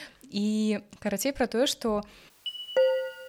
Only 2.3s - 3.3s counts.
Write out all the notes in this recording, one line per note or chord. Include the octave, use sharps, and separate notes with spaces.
F#7
C5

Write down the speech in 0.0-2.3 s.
І карацей пра тое што